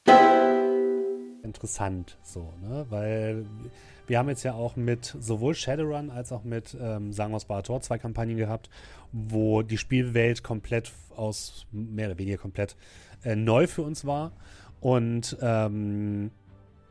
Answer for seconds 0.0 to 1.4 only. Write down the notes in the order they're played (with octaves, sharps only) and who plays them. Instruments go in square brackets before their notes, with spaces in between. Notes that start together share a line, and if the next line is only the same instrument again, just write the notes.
[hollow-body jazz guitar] B3 E4 G4 C5 E5